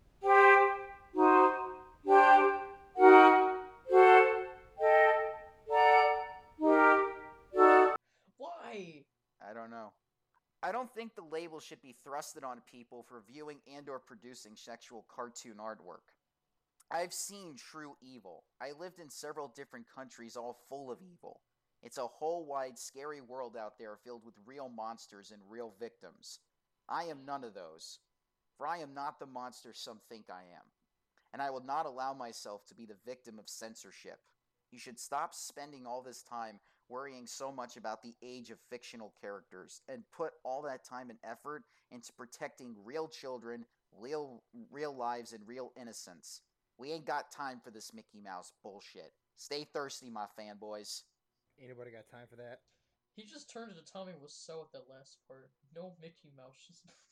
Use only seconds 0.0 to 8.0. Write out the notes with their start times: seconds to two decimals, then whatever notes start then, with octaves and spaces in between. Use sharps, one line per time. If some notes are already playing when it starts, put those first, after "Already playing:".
0.22 G4 C5 G5
1.13 D#4 F#4 C5
2.04 D4 G4 C5 G5
2.96 D#4 F#4 A#4 F#5
3.86 F#4 A4 C5
4.77 A4 D#5 G5
5.68 A4 D5 F#5 A#5
6.59 D#4 G4 A#4
7.51 D#4 F#4 A4 D5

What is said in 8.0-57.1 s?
Why? I don't know. I don't think the label should be thrusted on people for viewing and or producing sexual cartoon artwork. I've seen true evil. I lived in several different countries all full of evil. It's a whole wide scary world out there filled with real monsters and real victims. I am none of those, for I am not the monster some think I am, and I will not allow myself to be the victim of censorship. You should stop spending all this time worrying so much about the age of fictional characters and put all that time and effort into protecting real children, real real lives and real innocence. We ain't got time for this Mickey Mouse bullshit. Stay thirsty, my fanboys. Anybody got time for that. He just turned into Tommy Wiseau at that last part. No Mickey Mouse,